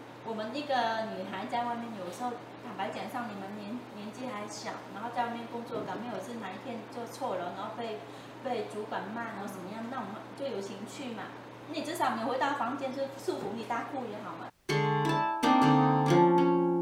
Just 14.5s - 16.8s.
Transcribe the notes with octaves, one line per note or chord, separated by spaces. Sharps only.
D3 G#3 C6 C#6
E4 A5
A#3 C4 D4 D#4
D3 C4 D#4
F3 C#4 D4
C#4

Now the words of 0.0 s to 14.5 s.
我们一个女孩在外面，有时候坦白讲，像你们年年纪还小，然后在外面工作，搞没有是哪一天做错了，然后被被主管骂，然后怎么样，那我们就有情绪嘛。你至少你回到房间是束缚，你大哭也好嘛。